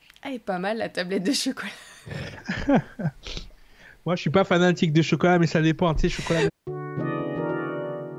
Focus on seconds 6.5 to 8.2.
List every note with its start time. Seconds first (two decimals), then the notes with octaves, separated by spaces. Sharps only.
6.67 D3 F#4
6.97 C#3 E3 B3 D4 D5 D#5
7.19 C#4
7.35 E3 D4 F#4 A#4
7.49 F#4 D5 D#5